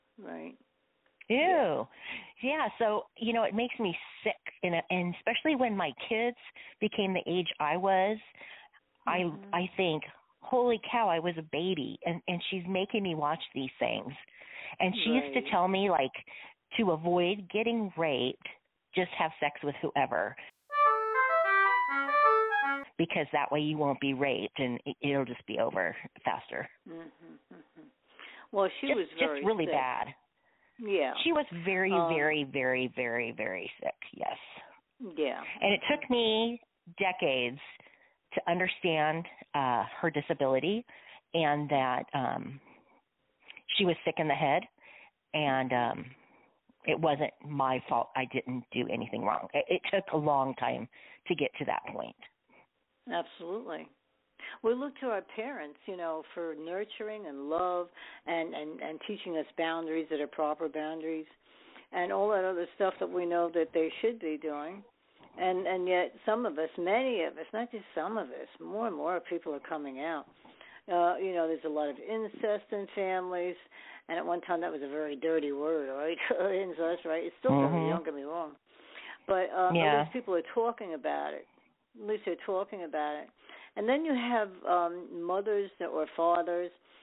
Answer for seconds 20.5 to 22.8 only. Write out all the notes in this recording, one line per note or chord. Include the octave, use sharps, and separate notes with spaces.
D5
A4
C5
E5
G4
B5
C#4
D5
A4
G#5
C#4